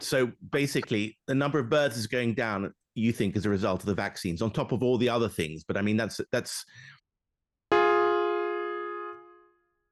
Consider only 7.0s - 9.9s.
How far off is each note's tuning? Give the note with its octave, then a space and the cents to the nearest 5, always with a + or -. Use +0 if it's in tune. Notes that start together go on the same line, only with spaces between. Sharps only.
F4 +5 G#4 +0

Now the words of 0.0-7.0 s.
So basically, the number of births is going down. You think as a result of the vaccines, on top of all the other things. But I mean, that's that's